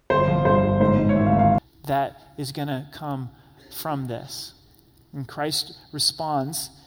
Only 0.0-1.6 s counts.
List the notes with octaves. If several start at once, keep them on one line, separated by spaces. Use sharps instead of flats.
G1 C5
F3
G2 C5
G1
G#2 C5
G#2
C#5
G#1 E5
F5
G#1
F5